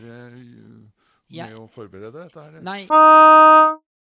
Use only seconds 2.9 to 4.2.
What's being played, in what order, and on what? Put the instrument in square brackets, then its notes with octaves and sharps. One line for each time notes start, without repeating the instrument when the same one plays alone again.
[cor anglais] D#4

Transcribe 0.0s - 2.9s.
uh, med jeg, å forberede dette? her? Nei,